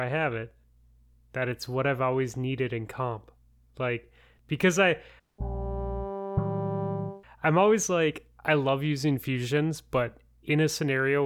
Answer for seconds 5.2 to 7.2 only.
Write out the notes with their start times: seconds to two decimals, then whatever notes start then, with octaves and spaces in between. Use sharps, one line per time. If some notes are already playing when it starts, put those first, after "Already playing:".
5.40 A#1 G3
6.37 A2 D#3 F#3